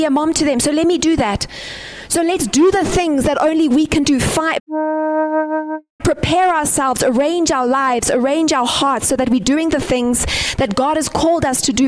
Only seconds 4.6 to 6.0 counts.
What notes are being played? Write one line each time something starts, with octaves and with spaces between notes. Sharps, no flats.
D#4